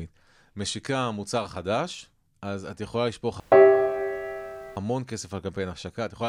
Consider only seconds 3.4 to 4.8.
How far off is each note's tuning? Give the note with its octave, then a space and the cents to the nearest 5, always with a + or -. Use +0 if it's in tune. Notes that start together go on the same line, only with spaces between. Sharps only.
G4 +0 C#5 +0 E5 -20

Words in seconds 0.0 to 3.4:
it, משיקה מוצר חדש, אז את יכולה לשפוך